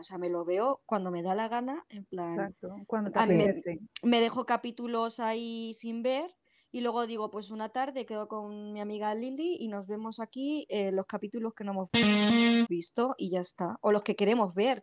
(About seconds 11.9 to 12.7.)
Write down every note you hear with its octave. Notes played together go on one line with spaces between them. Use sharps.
A#3
G#3
A#3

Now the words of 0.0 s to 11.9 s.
sea, me lo veo cuando me da la gana, en plan. Exacto, cuando te me, me dejo capítulos ahí sin ver. Y luego digo, pues una tarde quedo con mi amiga Lily y nos vemos aquí eh, los capítulos que no hemos